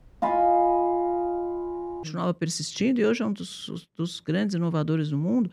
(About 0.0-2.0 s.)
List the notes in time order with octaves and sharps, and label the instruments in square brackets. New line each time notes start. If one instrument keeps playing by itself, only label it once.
[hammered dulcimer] F4 D#5 G#5 B5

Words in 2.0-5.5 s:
continuava persistindo e hoje é um dos, dos grandes inovadores do mundo.